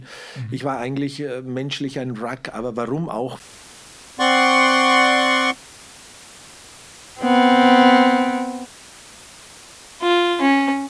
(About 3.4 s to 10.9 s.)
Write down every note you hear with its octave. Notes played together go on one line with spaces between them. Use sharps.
C4 D5 F#5 C6 C#6
B3 C4
F4
C#4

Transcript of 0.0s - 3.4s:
Mhm. Ich war eigentlich äh, menschlich ein Wrack, aber warum auch?